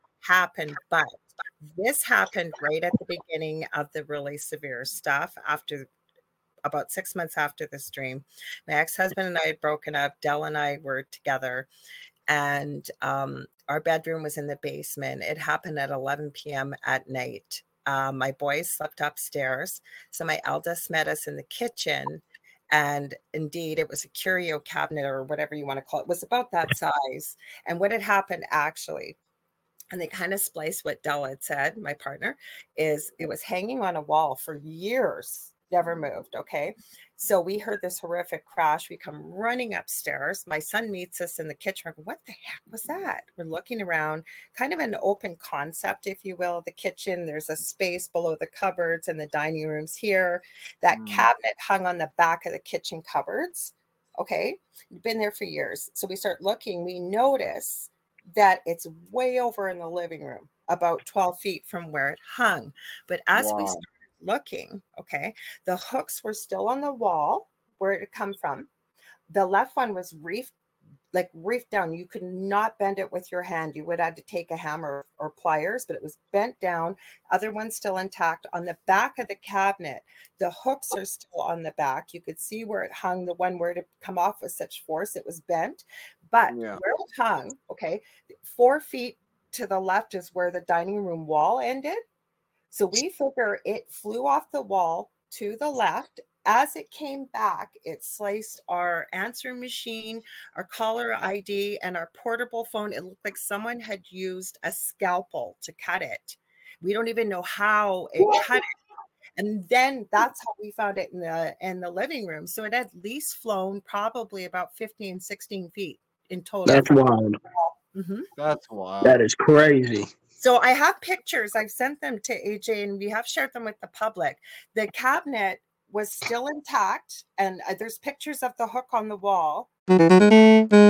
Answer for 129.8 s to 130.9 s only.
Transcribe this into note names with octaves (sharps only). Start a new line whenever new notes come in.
F#3
E3
F#3
G#3
A3
G#3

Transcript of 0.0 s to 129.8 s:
happen, but this happened right at the beginning of the really severe stuff after about six months after this dream. My ex-husband and I had broken up. Dell and I were together, and um, our bedroom was in the basement. It happened at 11 p.m. at night. Uh, my boys slept upstairs, so my eldest met us in the kitchen. And indeed, it was a curio cabinet or whatever you want to call it. It was about that size. And what had happened actually, and they kind of spliced what Della had said, my partner, is it was hanging on a wall for years, never moved. Okay. So we heard this horrific crash. We come running upstairs. My son meets us in the kitchen. Going, what the heck was that? We're looking around, kind of an open concept, if you will. The kitchen, there's a space below the cupboards, and the dining room's here. That Mm. cabinet hung on the back of the kitchen cupboards. Okay. Been there for years. So we start looking. We notice that it's way over in the living room, about 12 feet from where it hung. But as we Wow. Looking, okay, the hooks were still on the wall where it had come from. The left one was reefed like reefed down. You could not bend it with your hand. You would have to take a hammer or pliers, but it was bent down. Other ones still intact. On the back of the cabinet, the hooks are still on the back. You could see where it hung. The one where it had come off with such force, it was bent. But Yeah. where it hung, okay, four feet to the left is where the dining room wall ended. So we figure it flew off the wall to the left. As it came back, it sliced our answering machine, our caller ID, and our portable phone. It looked like someone had used a scalpel to cut it. We don't even know how it cut it. And then that's how we found it in the in the living room. So it had at least flown probably about 15, 16 feet in total. That's wild. Mhm. That's wild. That is crazy. So I have pictures. I've sent them to AJ and we have shared them with the public. The cabinet was still intact, and uh, there's pictures of the hook on the wall.